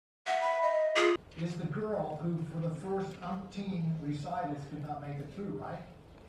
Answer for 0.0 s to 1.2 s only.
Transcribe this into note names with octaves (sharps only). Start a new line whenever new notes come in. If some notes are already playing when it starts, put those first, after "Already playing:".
E5 F#5
B5
D#5
F4 G#4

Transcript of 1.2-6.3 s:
is the girl who, for the first umpteen recitals, could not make it through, right?